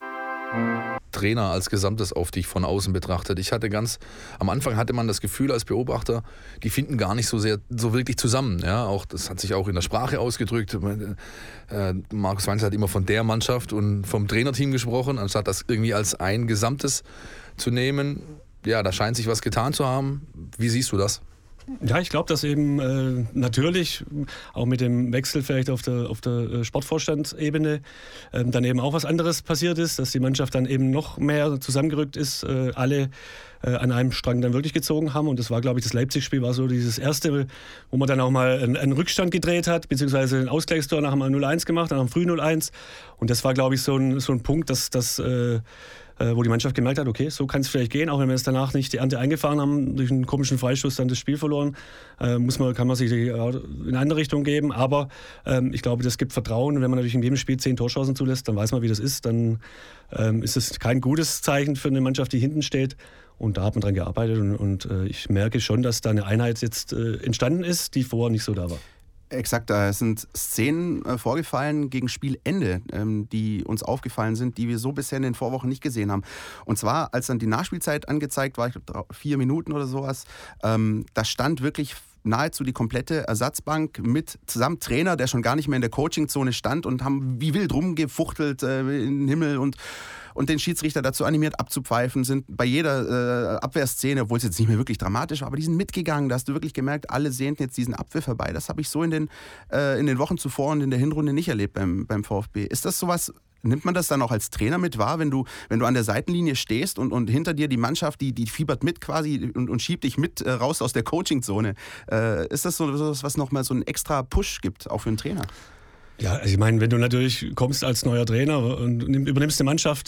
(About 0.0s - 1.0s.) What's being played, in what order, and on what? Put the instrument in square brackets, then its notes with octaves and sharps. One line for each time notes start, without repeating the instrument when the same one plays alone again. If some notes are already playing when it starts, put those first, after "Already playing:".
Already playing: [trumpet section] C4 E4 G4 C5 G5
[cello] A#2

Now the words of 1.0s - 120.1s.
Trainer als Gesamtes auf dich von außen betrachtet. Ich hatte ganz, am Anfang hatte man das Gefühl als Beobachter, die finden gar nicht so sehr, so wirklich zusammen. Ja, auch, das hat sich auch in der Sprache ausgedrückt. Äh, Markus Weinz hat immer von der Mannschaft und vom Trainerteam gesprochen, anstatt das irgendwie als ein Gesamtes zu nehmen. Ja, da scheint sich was getan zu haben. Wie siehst du das? Ja, ich glaube, dass eben äh, natürlich auch mit dem Wechsel vielleicht auf der, auf der äh, Sportvorstandsebene äh, dann eben auch was anderes passiert ist, dass die Mannschaft dann eben noch mehr zusammengerückt ist, äh, alle äh, an einem Strang dann wirklich gezogen haben. Und das war, glaube ich, das Leipzig-Spiel war so dieses erste, wo man dann auch mal einen, einen Rückstand gedreht hat, beziehungsweise ein Ausgleichstor nach dem 0-1 gemacht, dann am früh 0-1. Und das war, glaube ich, so ein, so ein Punkt, dass das äh, äh, wo die Mannschaft gemerkt hat, okay, so kann es vielleicht gehen, auch wenn wir es danach nicht die Ernte eingefahren haben, durch einen komischen Freistoß dann das Spiel verloren, äh, muss man, kann man sich in eine andere Richtung geben. Aber ähm, ich glaube, das gibt Vertrauen. Wenn man natürlich in jedem Spiel zehn Torchancen zulässt, dann weiß man, wie das ist. Dann ähm, ist es kein gutes Zeichen für eine Mannschaft, die hinten steht. Und da hat man dran gearbeitet und, und äh, ich merke schon, dass da eine Einheit jetzt äh, entstanden ist, die vorher nicht so da war. Exakt, da sind Szenen äh, vorgefallen gegen Spielende, ähm, die uns aufgefallen sind, die wir so bisher in den Vorwochen nicht gesehen haben. Und zwar, als dann die Nachspielzeit angezeigt war, ich glaube vier Minuten oder sowas, ähm, da stand wirklich nahezu die komplette Ersatzbank mit zusammen Trainer, der schon gar nicht mehr in der Coachingzone stand und haben wie wild rumgefuchtelt äh, in den Himmel und und den Schiedsrichter dazu animiert abzupfeifen, sind bei jeder äh, Abwehrszene, obwohl es jetzt nicht mehr wirklich dramatisch war, aber die sind mitgegangen. Da hast du wirklich gemerkt, alle sehnten jetzt diesen Abwehr vorbei. Das habe ich so in den, äh, in den Wochen zuvor und in der Hinrunde nicht erlebt beim, beim VfB. Ist das sowas, Nimmt man das dann auch als Trainer mit wahr, wenn du, wenn du an der Seitenlinie stehst und, und hinter dir die Mannschaft, die, die fiebert mit quasi und, und schiebt dich mit äh, raus aus der Coachingzone? Äh, ist das so etwas, was nochmal so einen extra Push gibt, auch für einen Trainer? Ja, also ich meine, wenn du natürlich kommst als neuer Trainer und übernimmst eine Mannschaft,